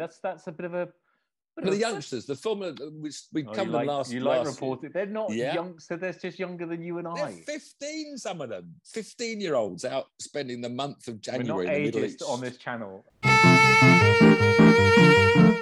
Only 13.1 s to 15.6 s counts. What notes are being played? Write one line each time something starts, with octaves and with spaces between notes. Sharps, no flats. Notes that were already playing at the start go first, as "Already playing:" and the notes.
C2 A4
C3 F3
C2
C3 F3
G#2 A#4
E3 A3 D4 G4
G#2 A#4
E3 A3 D4 G4
G2
D3 F3 A3
G2
D3 F3 A3